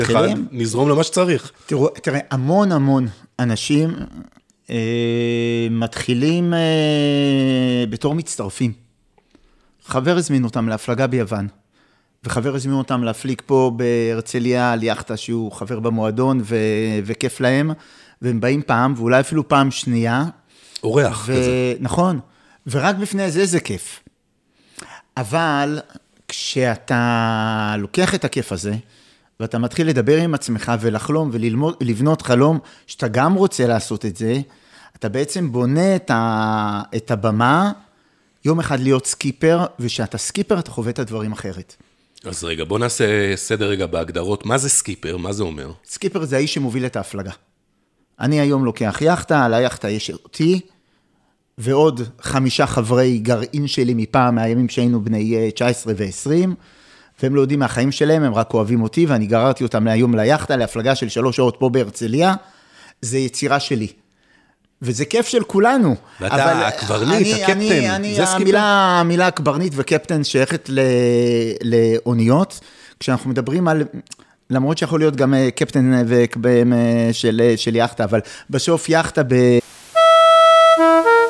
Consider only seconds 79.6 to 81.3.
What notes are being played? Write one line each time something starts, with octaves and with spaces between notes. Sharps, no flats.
E5
E4
A#4